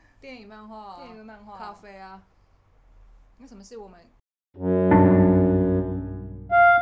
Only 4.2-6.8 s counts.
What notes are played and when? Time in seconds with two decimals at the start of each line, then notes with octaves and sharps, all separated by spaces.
4.57 F#2
4.91 B1 G2 D4
6.52 F5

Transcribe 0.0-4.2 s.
电影、漫画、电影跟漫画咖啡啊，那什么是我们